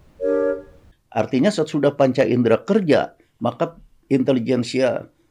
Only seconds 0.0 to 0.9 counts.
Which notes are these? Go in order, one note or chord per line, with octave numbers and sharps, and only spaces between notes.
D4 G4 A#4 C#5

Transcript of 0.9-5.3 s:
artinya sesudah panca indera kerja maka intelijensia